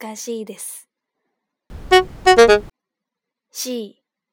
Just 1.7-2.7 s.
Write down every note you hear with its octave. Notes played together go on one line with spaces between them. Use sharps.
F#4
F#4
A#3
G#3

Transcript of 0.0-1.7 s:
しいです。